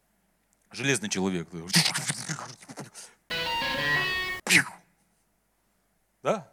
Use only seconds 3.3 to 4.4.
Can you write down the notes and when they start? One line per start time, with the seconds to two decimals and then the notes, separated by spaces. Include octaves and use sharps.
3.31 B4 E5
3.46 A#5
3.62 C4 C#5
3.78 D3
3.97 F#4